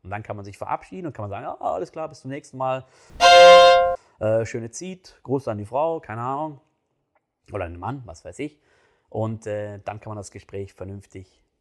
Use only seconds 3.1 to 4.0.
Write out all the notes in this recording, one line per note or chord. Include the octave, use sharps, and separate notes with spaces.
C5 F5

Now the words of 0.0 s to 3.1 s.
Und dann kann man sich verabschieden und kann man sagen, ah, alles klar, bis zum nächsten Mal